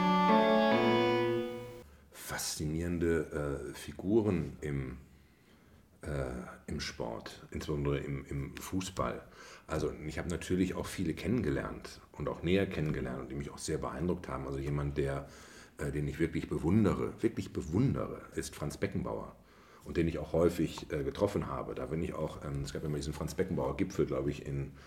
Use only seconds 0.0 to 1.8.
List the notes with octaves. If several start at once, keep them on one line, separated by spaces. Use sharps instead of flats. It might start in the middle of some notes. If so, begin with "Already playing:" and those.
Already playing: F#3 D4
A3 C#4
A#2 B3